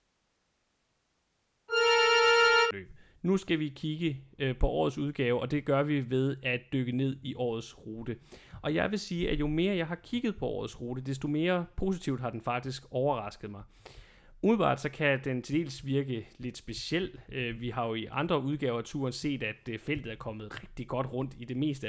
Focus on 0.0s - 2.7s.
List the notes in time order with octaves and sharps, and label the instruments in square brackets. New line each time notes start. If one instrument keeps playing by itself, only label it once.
[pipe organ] A4 A#4 F6